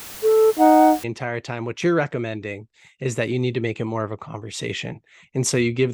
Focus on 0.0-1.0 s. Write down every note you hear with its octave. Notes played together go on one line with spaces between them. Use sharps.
A4
D#4 F#5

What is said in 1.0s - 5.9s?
entire time. What you're recommending is that you need to make it more of a conversation, and so you give